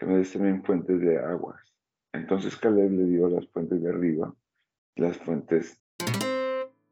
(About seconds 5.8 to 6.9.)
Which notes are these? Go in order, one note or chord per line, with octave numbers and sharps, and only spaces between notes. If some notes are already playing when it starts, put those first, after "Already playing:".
F3
B2
G3
C4